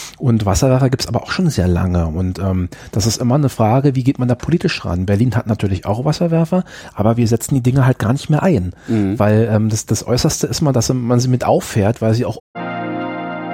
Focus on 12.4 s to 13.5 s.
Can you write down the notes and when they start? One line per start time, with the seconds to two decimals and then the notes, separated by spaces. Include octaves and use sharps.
12.55 A#2 F3 C4 D#4 F5
12.99 F5